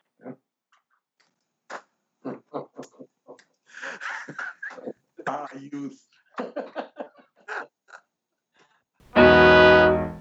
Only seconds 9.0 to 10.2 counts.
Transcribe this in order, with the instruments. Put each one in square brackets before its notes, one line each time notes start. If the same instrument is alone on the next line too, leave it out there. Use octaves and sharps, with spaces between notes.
[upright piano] E1 B1 [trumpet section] B3 C#4 B4 [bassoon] D#4 [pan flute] F#4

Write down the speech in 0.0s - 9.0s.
yeah. ah, youth. oh.